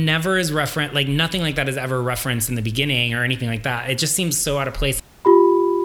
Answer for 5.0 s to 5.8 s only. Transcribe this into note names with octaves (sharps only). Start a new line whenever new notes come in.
F4 G4 B5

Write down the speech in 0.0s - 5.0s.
never is referenced, like nothing like that is ever referenced in the beginning or anything like that. It just seems so out of place.